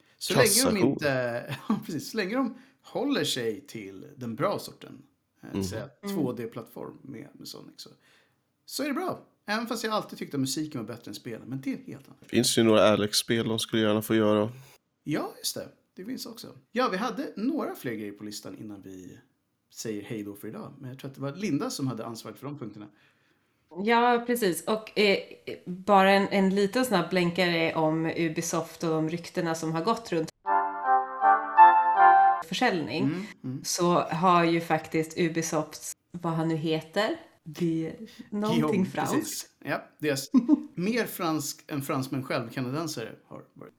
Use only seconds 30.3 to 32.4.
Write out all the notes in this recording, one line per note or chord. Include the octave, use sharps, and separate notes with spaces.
G3 D4 F4 A5
C4 G4 G5
A3 D4 G4 G5
C4 F4 A5
G3 F4 G5